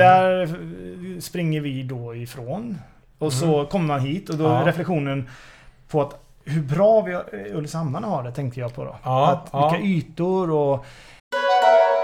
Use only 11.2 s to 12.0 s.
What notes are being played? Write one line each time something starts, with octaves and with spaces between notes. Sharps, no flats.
B4 C#5
F#5
A#4 E5
C#5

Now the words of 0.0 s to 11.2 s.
där eh, springer vi då ifrån. Och så kommer man hit och då är Mm. Ja. reflektionen på att hur bra vi eh, Ulricehamnarna har det tänkte jag på då. Ja, att ja. vilka ytor och...